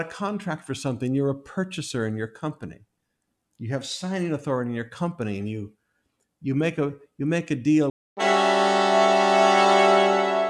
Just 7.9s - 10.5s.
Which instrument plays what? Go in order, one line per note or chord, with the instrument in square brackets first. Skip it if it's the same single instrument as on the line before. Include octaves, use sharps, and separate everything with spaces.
[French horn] G3 [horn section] C#4 F#4 A4 [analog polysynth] E5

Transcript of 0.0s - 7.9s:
a contract for something. You're a purchaser in your company. You have signing authority in your company, and you you make a you make a deal